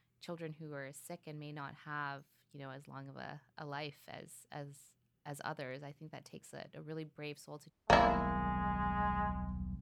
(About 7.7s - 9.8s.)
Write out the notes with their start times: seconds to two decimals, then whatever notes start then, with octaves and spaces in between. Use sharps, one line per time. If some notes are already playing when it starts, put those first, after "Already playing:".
7.90 D#1 B1 G#3 A#3 E4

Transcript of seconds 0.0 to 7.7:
children who are sick and may not have you know as long of a, a life as as as others i think that takes a, a really brave soul to